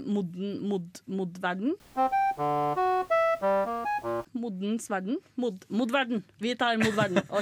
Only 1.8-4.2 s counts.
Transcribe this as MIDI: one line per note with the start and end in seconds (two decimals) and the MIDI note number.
1.96 2.06 60
2.12 2.30 79
2.38 2.73 50
2.76 3.01 66
3.11 3.34 76
3.42 3.64 55
3.65 3.84 58
3.85 3.98 80
4.03 4.20 46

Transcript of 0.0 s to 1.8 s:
modden, mod, mod-verden?